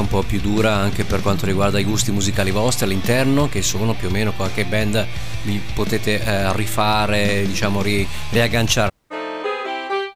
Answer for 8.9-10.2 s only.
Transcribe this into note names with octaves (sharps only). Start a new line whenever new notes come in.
F3 A3 D4 D#4
B3 C4 G4 G#4
C4 E4 G4
G4